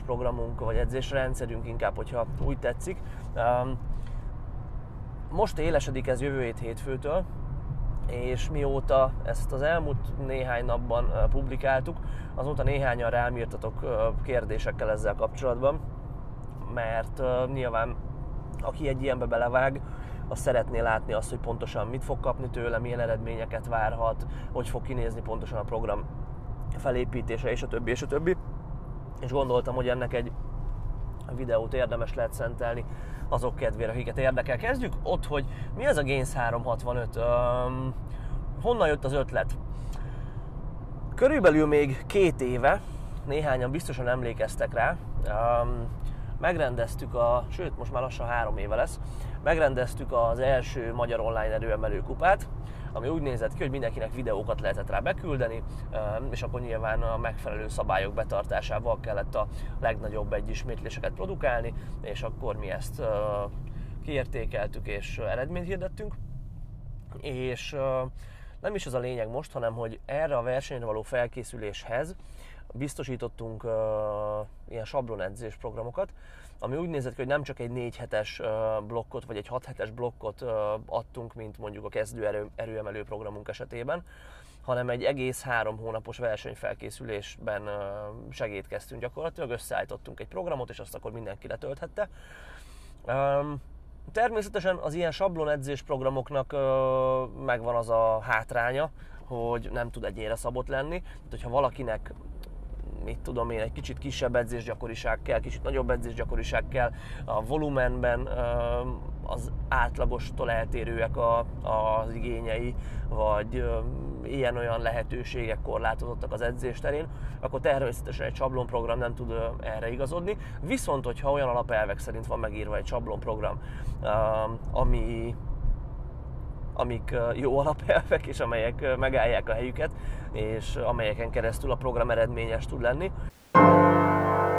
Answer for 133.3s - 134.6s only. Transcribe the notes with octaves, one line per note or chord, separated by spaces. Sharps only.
G1 G2 F3 C5 C6